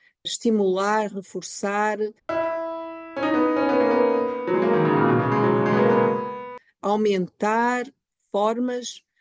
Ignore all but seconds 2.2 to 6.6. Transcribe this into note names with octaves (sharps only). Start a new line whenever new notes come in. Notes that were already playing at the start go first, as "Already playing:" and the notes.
E4
C#4
D#4
B3
C#4
B3
A#3
B3
F#3
G#3
A#3
D#3
C#3
A#2
B2
C#3
G#3
F#3
G#3
B3
A#3
B3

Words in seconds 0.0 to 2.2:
estimular, reforçar,